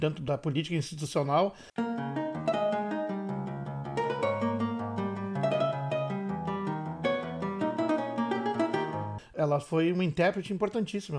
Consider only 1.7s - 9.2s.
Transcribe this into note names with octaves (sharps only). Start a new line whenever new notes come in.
A#3
C#3
D#4
D#2
E5
G#3 D#5
G#3
D#4
G3
C#2
C#2
C#2
C#2
A#4
C#2
B4
G#2 C#5
A#3
A#3
G#2
G3
G3
C#3
E5
C#3 D#5
E5
C#3
C#3 D#5
G3
E2
G3
D#3
E2
B3 C#5
E2
G3
A#2 D#4
A#2 E4
D#4
C#4
A#3
G4
A#2
G#4
A#2
E4
D#3 G4
G#2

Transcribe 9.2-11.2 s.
ela foi uma intérprete importantíssima.